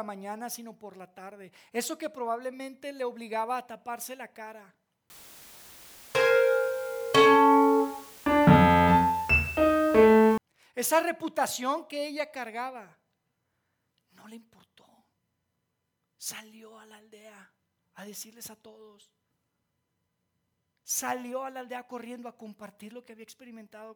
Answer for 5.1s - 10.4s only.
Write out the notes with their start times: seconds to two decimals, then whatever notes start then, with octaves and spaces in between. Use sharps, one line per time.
6.15 A#4 C5 G#5
7.14 C#4 A4
8.26 D4
8.47 F2
8.87 A5
9.29 E7
9.57 D#4
9.94 A3